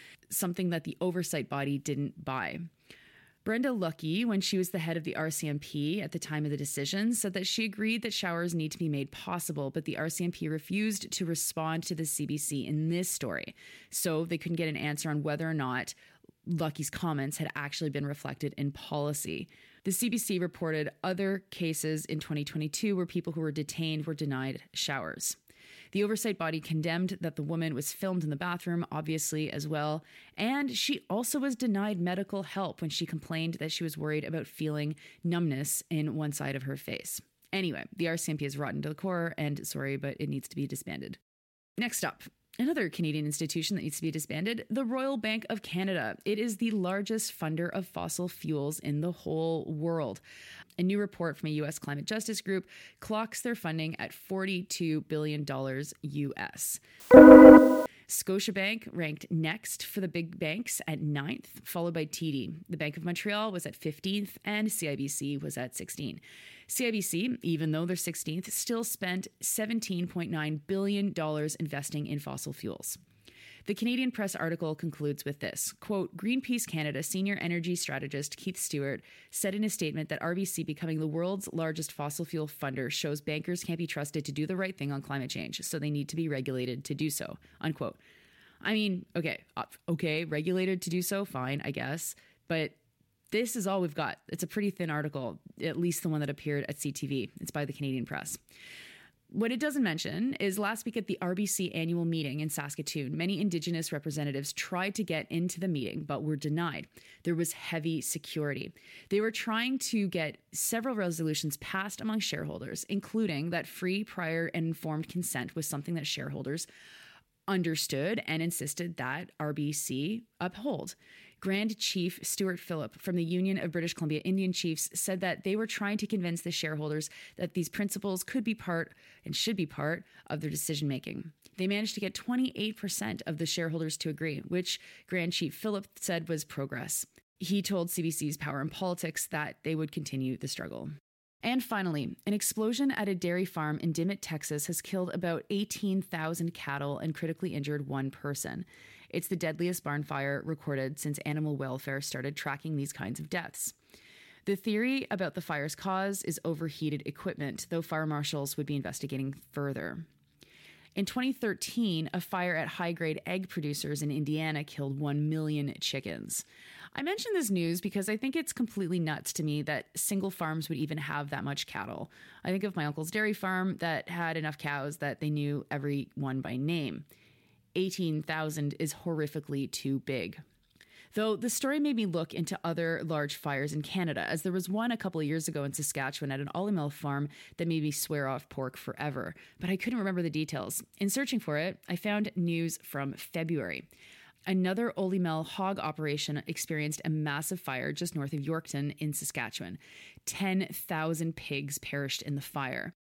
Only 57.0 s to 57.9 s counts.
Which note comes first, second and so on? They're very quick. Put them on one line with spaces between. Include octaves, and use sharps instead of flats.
B4 C4 D#4